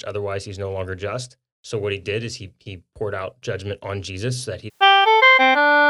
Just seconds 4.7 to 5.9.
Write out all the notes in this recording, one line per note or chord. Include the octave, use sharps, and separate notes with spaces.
G4
A4
C5
C4
D4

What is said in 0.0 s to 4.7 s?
Otherwise, he's no longer just. So what he did is he he poured out judgment on Jesus so that he